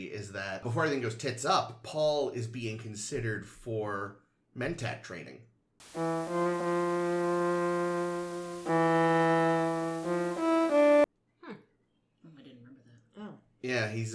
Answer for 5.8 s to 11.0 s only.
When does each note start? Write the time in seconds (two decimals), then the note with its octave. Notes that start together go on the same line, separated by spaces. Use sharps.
5.96 E3
6.30 F3
6.64 F3
8.68 E3
10.05 F3
10.39 E4
10.73 D4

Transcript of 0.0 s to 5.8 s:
Is that before everything goes tits up, Paul is being considered for mentat training.